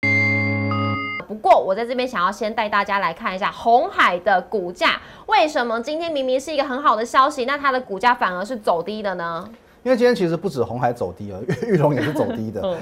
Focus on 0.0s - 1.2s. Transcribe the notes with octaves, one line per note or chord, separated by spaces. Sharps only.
G#2 C#4 C7
D#6